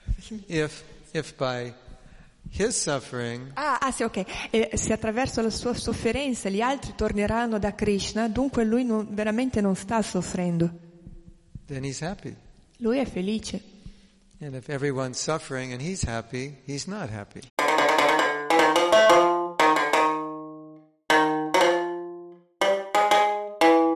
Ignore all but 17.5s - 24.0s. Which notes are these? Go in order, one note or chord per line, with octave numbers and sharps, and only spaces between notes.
D3
D#3
D3
D#3
D3
D#3
D3
E3
D#3
F3
A3
F3
D#3
D3
D#3
D#3
F#3
F3
G3
G#3
G#3
E3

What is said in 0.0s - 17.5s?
If if by his suffering Ah, ah, sì, ok. E se attraverso la sua sofferenza gli altri torneranno da Krishna, dunque lui non- veramente non sta soffrendo. then he's happy. Lui è felice. And if everyone's suffering and he's happy, he's not happy.